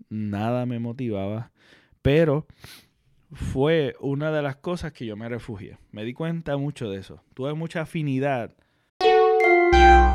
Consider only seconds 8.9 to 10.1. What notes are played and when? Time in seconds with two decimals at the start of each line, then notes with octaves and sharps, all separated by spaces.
9.01 F#4 A4 F#5
9.40 F4 F5 C7
9.72 B1 G5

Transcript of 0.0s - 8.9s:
Nada me motivaba. Pero fue una de las cosas que yo me refugié. Me di cuenta mucho de eso. Tuve mucha afinidad